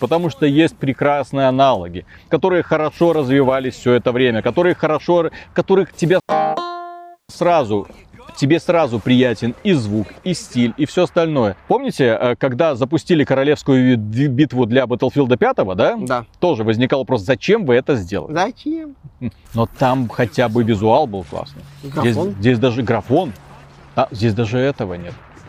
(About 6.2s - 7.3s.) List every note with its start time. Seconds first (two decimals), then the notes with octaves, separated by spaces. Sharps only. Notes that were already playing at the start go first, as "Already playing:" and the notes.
6.29 D#3 G#3 A#3
6.57 F4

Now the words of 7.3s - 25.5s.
сразу тебе сразу приятен и звук, и стиль, и все остальное. Помните, э, когда запустили королевскую битву для Battlefield 5, да? Да. Тоже возникал вопрос, зачем вы это сделали? Зачем? Но там хотя бы визуал был классный. Здесь, здесь даже графон. А здесь даже этого нет.